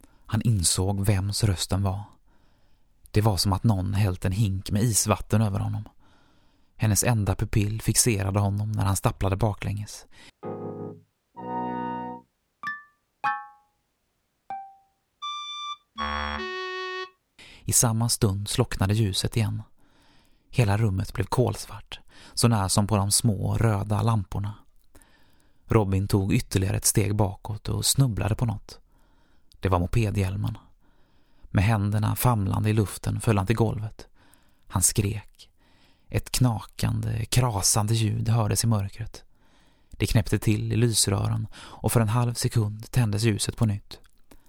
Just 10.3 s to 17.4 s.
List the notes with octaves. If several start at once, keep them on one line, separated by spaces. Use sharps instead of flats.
G#2 D#3 F3 B3 G#4
B1 B3 A#5
D6 A6
G#5 C#6 E6 G6 A6
G5
D6
D2 C#6
F#4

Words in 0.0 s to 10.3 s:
Han insåg vems rösten var. Det var som att någon hällt en hink med isvatten över honom. Hennes enda pupill fixerade honom när han stapplade baklänges.